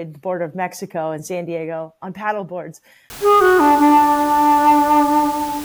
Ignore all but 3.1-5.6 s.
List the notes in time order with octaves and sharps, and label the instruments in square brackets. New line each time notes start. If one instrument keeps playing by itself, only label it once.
[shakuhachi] G#4
F#4
D4
D4